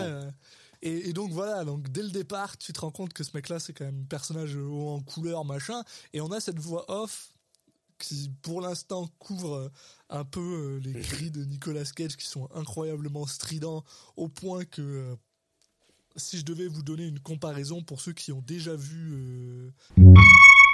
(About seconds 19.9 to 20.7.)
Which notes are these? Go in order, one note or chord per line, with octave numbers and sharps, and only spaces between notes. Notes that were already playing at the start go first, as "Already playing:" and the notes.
F#2
C#6